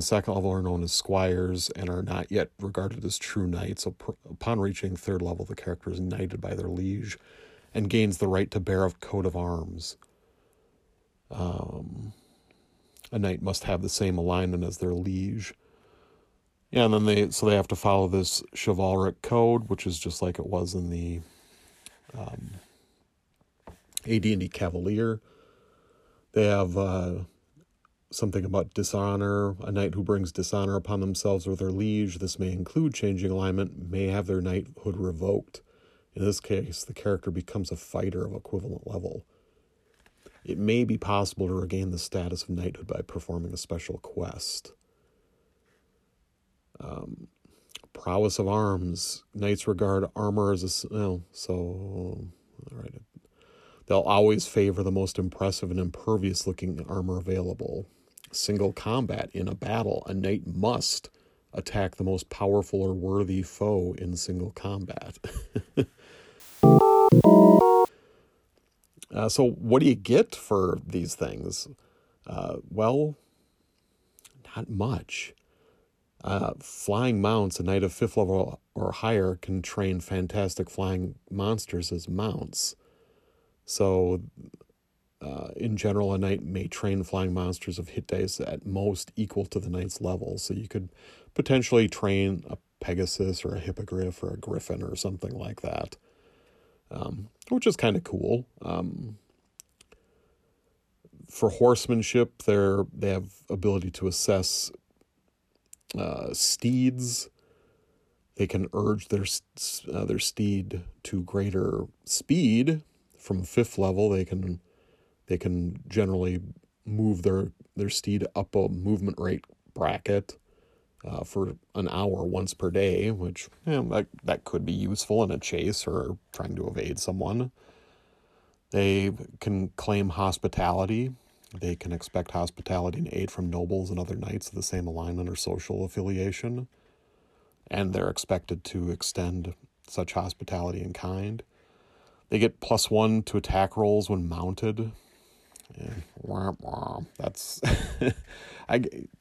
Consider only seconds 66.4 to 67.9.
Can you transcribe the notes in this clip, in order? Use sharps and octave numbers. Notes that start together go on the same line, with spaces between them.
C#3 E3 A3 G4
G4 A4
B2 D#3 F3
F#3 G#3 D#4 E4
F#4 A#4